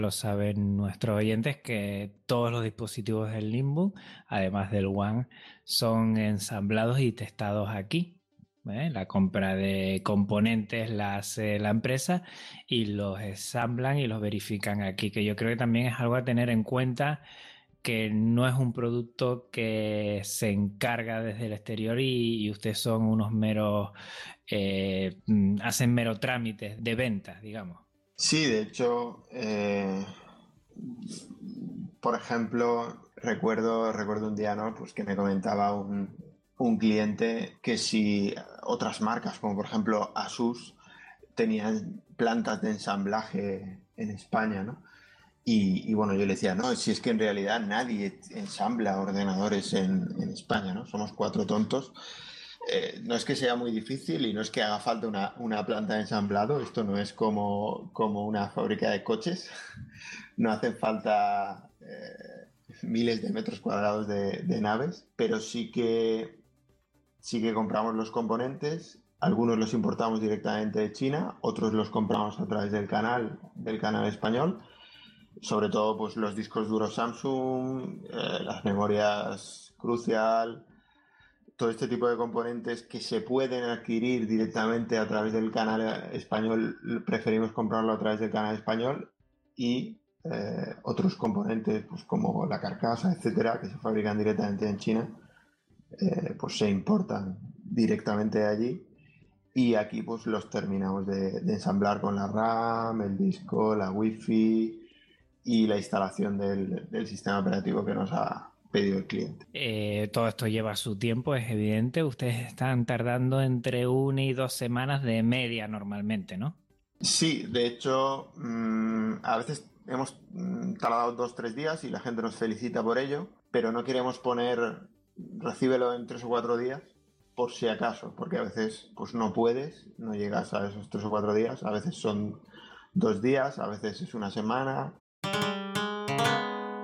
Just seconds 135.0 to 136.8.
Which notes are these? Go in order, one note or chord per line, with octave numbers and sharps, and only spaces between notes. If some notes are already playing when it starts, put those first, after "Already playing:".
G3
G#3
G3
G#3
C#3
A#3
G#3 B3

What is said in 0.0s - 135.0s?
lo saben nuestros oyentes que todos los dispositivos del Limbo, además del One, son ensamblados y testados aquí. ¿eh? La compra de componentes la hace la empresa y los ensamblan y los verifican aquí, que yo creo que también es algo a tener en cuenta que no es un producto que se encarga desde el exterior y, ustedes son unos meros, eh, hacen mero trámites de venta, digamos. Sí, de hecho, eh, por ejemplo, recuerdo, recuerdo un día ¿no? pues que me comentaba un, un cliente que si otras marcas, como por ejemplo Asus, tenían plantas de ensamblaje en España, ¿no? Y, bueno, yo le decía, no, si es que en realidad nadie ensambla ordenadores en, España, ¿no? Somos cuatro tontos. Eh, no es que sea muy difícil y no es que haga falta una, planta de ensamblado, esto no es como, como una fábrica de coches, no hacen falta eh, miles de metros cuadrados de, de, naves, pero sí que, sí que compramos los componentes, algunos los importamos directamente de China, otros los compramos a través del canal, del canal español sobre todo pues los discos duros Samsung, eh, las memorias Crucial, todo este tipo de componentes que se pueden adquirir directamente a través del canal español, preferimos comprarlo a través del canal español y eh, otros componentes pues como la carcasa, etcétera, que se fabrican directamente en China, eh, pues se importan directamente de allí. Y aquí pues los terminamos de, de ensamblar con la RAM, el disco, la wifi y la instalación del, sistema operativo que nos ha pedido el cliente. Eh, todo esto lleva su tiempo, es evidente. Ustedes están tardando entre una y dos semanas de media normalmente, ¿no? Sí, de hecho, mm, a veces hemos mm, tardado dos, tres días y la gente nos felicita por ello, pero no queremos poner recíbelo en tres o cuatro días por si acaso, porque a veces pues no puedes, no llegas a esos tres o cuatro días, a veces son dos días, a veces es una semana,